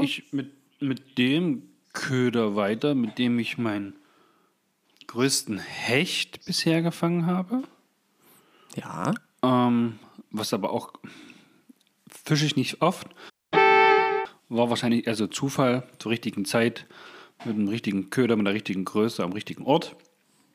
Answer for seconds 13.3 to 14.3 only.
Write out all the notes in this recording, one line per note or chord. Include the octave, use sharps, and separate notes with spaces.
G4 A4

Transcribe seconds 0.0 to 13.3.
mache ich mit, mit dem Köder weiter, mit dem ich meinen größten Hecht bisher gefangen habe. Ja, Ähm, was aber auch fische ich nicht oft,